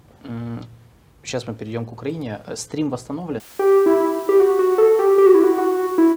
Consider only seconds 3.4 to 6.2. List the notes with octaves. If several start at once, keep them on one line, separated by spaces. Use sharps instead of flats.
G4
E4
G4
F#4
F#4
A4
G4
G4
F#4
E4
F#4
F#4
E4